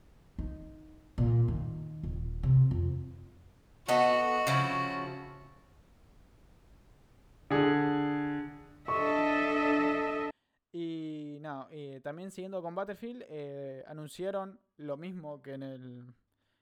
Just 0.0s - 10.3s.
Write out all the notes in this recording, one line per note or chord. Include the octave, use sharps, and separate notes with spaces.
D#4
A#2
D#3
D#1
C3
F2
B3 F#4 A4 D#5
C#3 F3 E4
D3 G#4
D4 A4 D#5 E5 C#6